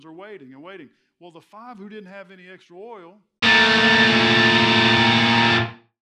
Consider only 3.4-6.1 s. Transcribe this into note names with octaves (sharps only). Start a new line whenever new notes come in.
A#2 A3